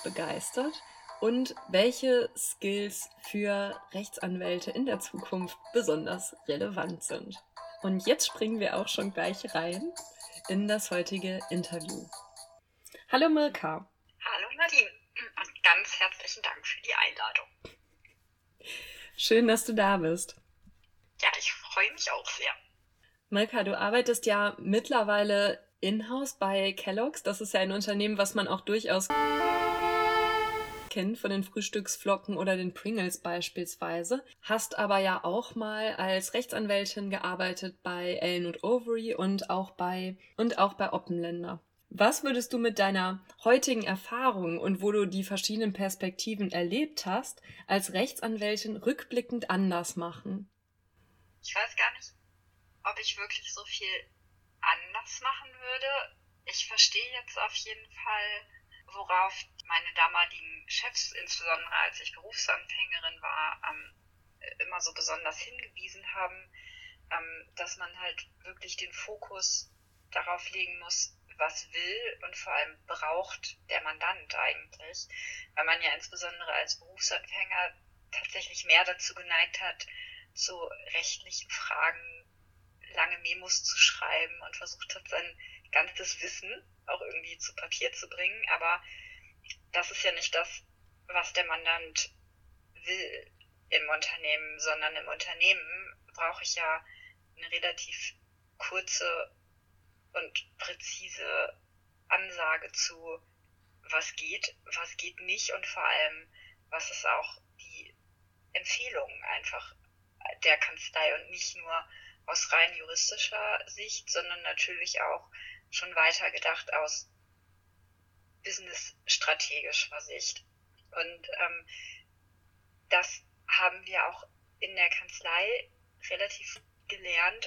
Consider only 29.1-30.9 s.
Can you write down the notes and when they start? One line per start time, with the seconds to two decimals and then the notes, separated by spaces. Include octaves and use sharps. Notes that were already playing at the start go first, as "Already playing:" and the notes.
Already playing: D4 A4
29.40 F4
29.80 F4 A4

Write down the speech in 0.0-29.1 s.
begeistert und welche Skills für Rechtsanwälte in der Zukunft besonders relevant sind. Und jetzt springen wir auch schon gleich rein in das heutige Interview. Hallo Mirka. Hallo Nadine und ganz herzlichen Dank für die Einladung. Schön, dass du da bist. Ja, ich freue mich auch sehr. Mirka, du arbeitest ja mittlerweile in-house bei Kellogg's. Das ist ja ein Unternehmen, was man auch durchaus